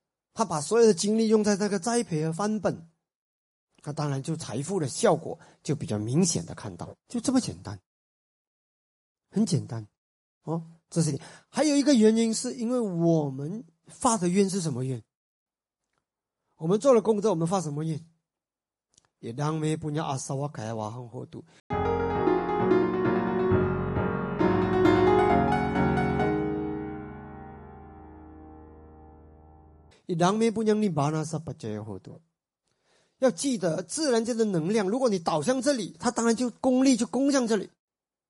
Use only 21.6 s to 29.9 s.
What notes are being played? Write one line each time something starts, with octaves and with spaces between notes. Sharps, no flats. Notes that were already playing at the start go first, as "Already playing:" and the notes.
F1 F2 C3 G#4
A#4
A#4
G#4
F1 F2 C3 F#4
F4
F#4
G#4
C2 A#2 F#3 F#4
F4
F4
F#4
C2 A#2 F#3 F4
F#4
F#4
F#4
F#1 F#2 F3 G#3
F#1 F#2 F3 G#3
A#1 G#2 F#3 F4
F#4
F#4
F#4
A#1 G#2 F#3 F4
F#4
G#4
F#5
D#2 C#3 F#3 F5
G#5
F#5
D#2 C#3 F#3 F#5
F#5
D#3 G#3 F#5